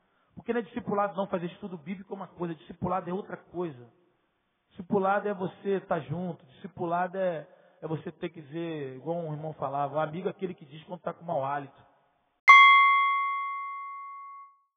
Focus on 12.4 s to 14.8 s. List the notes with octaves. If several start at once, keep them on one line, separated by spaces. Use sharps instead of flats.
C#6 C7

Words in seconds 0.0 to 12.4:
Porque não é discipulado não fazer estudo bíblico é uma coisa, discipulado é outra coisa. Discipulado é você estar junto, discipulado é, é você ter que dizer, igual um irmão falava, amigo é aquele que diz quando está com mau hálito.